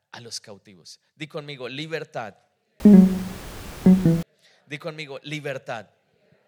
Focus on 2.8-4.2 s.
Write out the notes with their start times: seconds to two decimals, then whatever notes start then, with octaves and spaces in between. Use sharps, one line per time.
2.85 G#3
2.93 F#3
3.86 F#3
4.05 E3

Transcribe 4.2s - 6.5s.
Di conmigo, libertad.